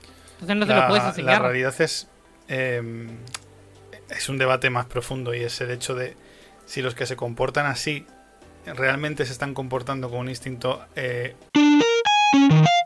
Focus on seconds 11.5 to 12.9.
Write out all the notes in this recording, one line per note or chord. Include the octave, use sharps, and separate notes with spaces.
D4
A#4
G#5
C#4
D#3
F5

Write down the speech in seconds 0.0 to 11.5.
Entonces no te la, lo puedes la enseñar. realidad es eh, es un debate más profundo y es el hecho de si los que se comportan así realmente se están comportando con un instinto eh,